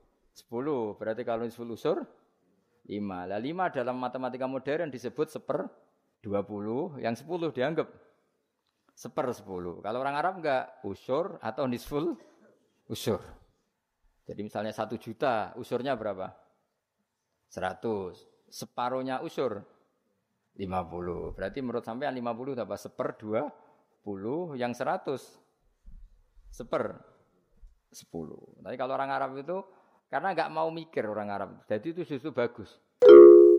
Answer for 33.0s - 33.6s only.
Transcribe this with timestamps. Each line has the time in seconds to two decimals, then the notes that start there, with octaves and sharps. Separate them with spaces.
33.02 B4
33.05 G#4
33.09 F4